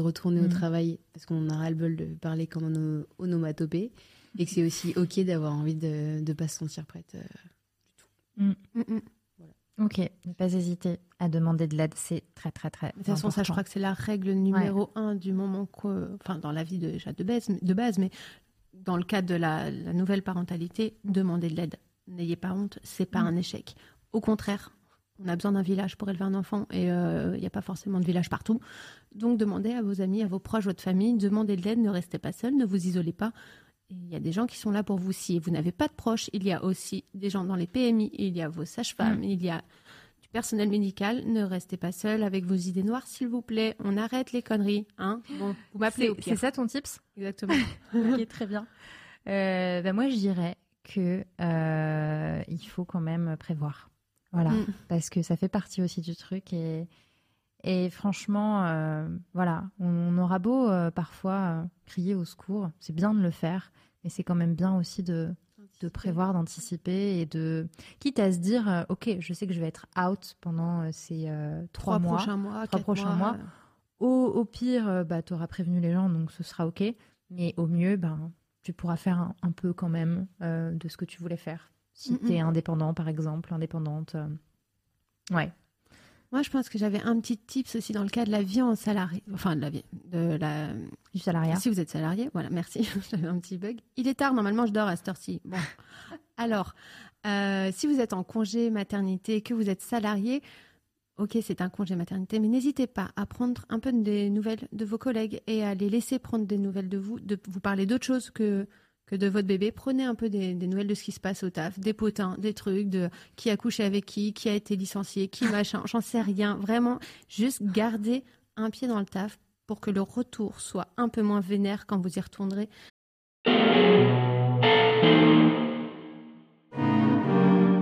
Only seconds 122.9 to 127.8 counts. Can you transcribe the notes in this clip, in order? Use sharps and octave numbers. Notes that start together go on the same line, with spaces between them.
A3 B3 F4 G4 A#4
F#3 B3 G#4
B2
A4 D5 F5 A5 A#5
E3 A#3 D#4 C5
A2 C#3 B3 D#4
C#3 F#3 G3 A#3 D4